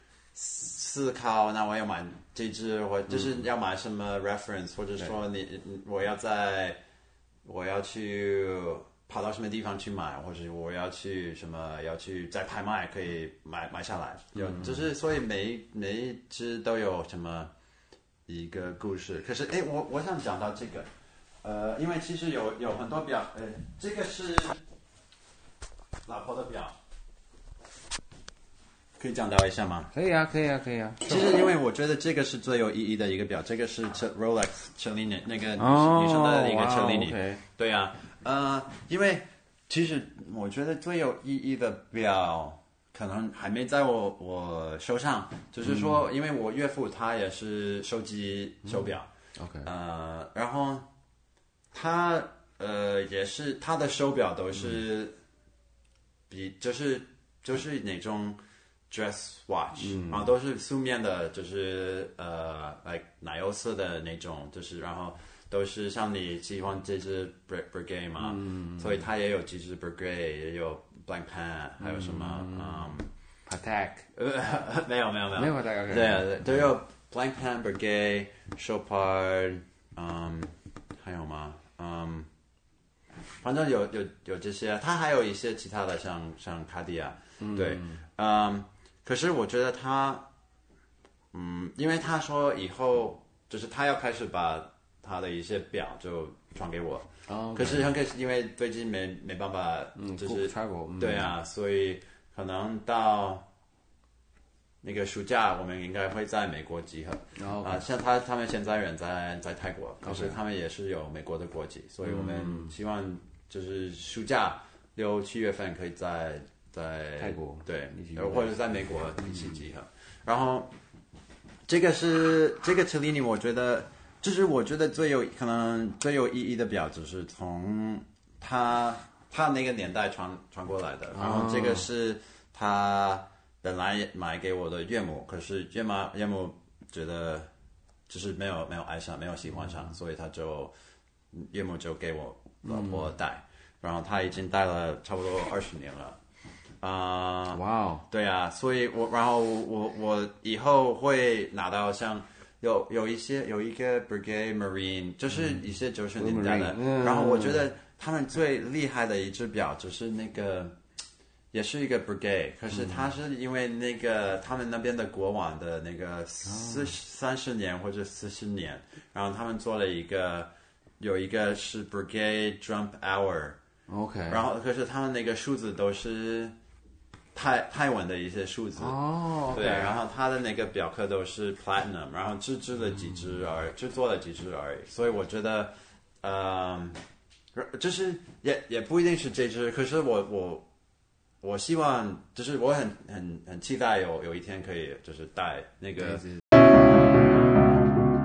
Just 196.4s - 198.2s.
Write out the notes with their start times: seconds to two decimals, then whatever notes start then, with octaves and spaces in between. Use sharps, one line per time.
196.52 B2 C#4 E4
196.73 C#2
196.93 C#2
197.14 B2
197.34 B2
197.55 C#2
197.76 C#2
197.96 B2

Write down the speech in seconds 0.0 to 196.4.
思考，那我要买这只，或就是要买什么 reference，嗯，或者说你我要在。我要去跑到什么地方去买，或者我要去什么要去在拍卖可以买买下来，有就是所以每每一只都有什么一个故事。可是哎，我我想讲到这个，呃，因为其实有有很多表，呃，这个是老婆的表。可以讲到一下吗？可以啊，可以啊，可以啊。其实，因为我觉得这个是最有意义的一个表，这个是 Rolex Cellini 那个女、oh, 女生的一个 Cellini。Wow, okay. 对啊，呃，因为其实我觉得最有意义的表可能还没在我我手上，就是说，因为我岳父他也是收集手表、嗯、，OK，呃，然后 他呃也是他的手表都是比就是就是那种。Dress watch，嗯，然后都是素面的，就是呃，like 奶油色的那种，就是然后 都是像你喜欢这只 Breguet 嘛，嗯，所以他也有几只 Breguet，也有 Blancpain，还有什么嗯，Patek，呃，没有没有没有，没有 Patek，对啊，都有 Blancpain、Breguet、Chopard，嗯，还有吗？嗯，反正有有有这些，他还有一些其他的，像像卡地亚，对，嗯。可是我觉得他，嗯，因为他说以后就是他要开始把他的一些表就传给我。哦。可是很可惜，因为最近没没办法，嗯，就是对啊，嗯，所以可能到那个暑假，我们应该会在美国集合。哦。啊，像他他们现在人在在泰国，可是他们也是有美国的国籍，所以我们希望就是暑假六七月份可以在。在泰国对，或者在美国一起集合。然后 这个是这个 Cellini，我觉得 就是我觉得最有可能最有意义的表，就是从他他那个年代传传过来的。然后这个是他本来买给我的岳母，可是岳妈岳母觉得就是没有没有爱上，没有喜欢上，所以他就岳母就给我老婆戴。然后他已经戴了差不多二十年了。啊，哇哦，对啊，所以我然后我我以后会拿到像 有有一些有一个 Breguet Marine，就是一些九十年代的，嗯，然后我觉得他们最厉害的一只表就是那个，也是一个 Breguet，可是他是因为那个他们那边的国王的那个四三十年或者四十年，然后他们做了一个 有一个是 brigade jump Hour，OK，然后可是他们那个数字都是。泰泰文的一些数字哦，oh, okay. 对，然后他的那个表壳都是 platinum，然后制制了几只而制作了几只而已，所以我觉得，嗯、呃，就是也也不一定是这只，可是我我我希望就是我很很很期待有有一天可以就是带那个